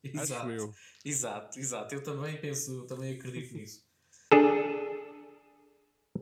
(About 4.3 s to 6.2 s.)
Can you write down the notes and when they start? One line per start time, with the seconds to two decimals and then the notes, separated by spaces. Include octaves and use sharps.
4.32 D4 G#4 A4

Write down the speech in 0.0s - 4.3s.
Acho eu. Exato, exato. Eu também penso, também acredito nisso.